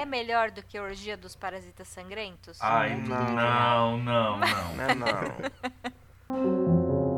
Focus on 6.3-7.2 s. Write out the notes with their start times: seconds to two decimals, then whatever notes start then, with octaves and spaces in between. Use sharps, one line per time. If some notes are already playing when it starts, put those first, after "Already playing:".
Already playing: C4
6.44 F#3
6.67 F2
6.89 C#3